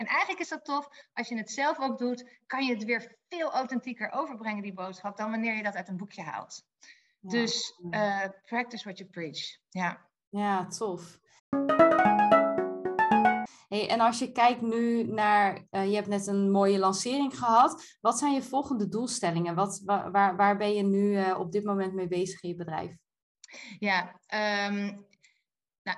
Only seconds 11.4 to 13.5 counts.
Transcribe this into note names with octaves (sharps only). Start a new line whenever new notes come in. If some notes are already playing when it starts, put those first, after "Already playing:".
C#4
D#5
E4 E5
D#5
F#5
G#3 G#5
G#5
C#4 E5
F#4
F#4
A5
A3 G#5
F#5